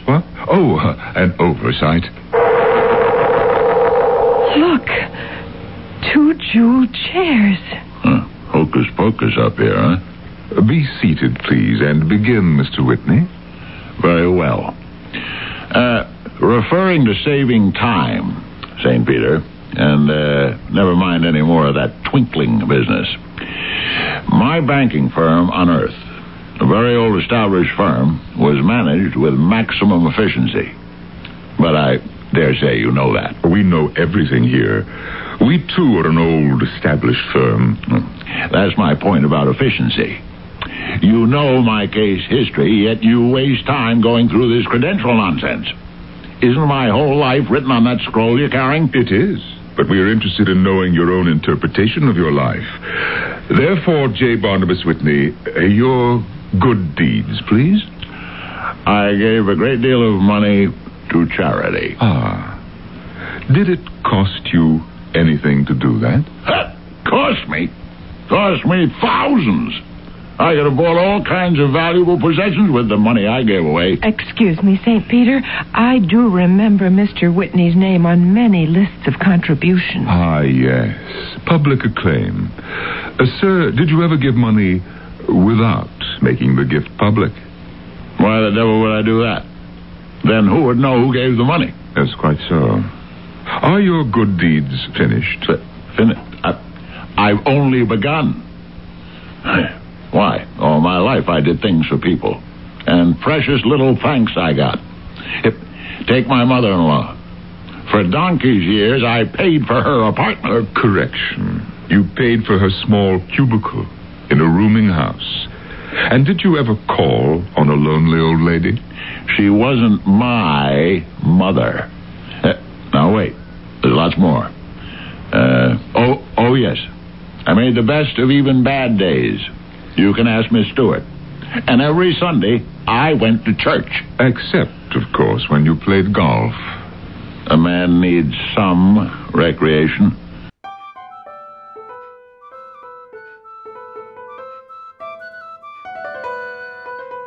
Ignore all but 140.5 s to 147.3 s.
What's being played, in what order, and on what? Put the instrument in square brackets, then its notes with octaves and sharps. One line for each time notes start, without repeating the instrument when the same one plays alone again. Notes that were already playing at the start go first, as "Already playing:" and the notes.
[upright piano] G5 [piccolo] D6
[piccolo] D6
[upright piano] F#5 [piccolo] C6
[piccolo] E6
[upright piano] D5 [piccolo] E6
[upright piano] A4
B4
[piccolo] D6
[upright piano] C5 [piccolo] E6
[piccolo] D6
[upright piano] B4 [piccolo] E6
[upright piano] A4 [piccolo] F#6
[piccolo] E6
[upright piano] A4
B4
A4
B4
[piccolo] D6
[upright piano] C5 [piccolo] E6
[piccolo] E6
[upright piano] E5 [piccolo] D6
[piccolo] F#6
F#6
E6
D6
[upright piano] F#5
[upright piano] E5 [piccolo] F#6
[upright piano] D5
C5
B4
B4
C5
B4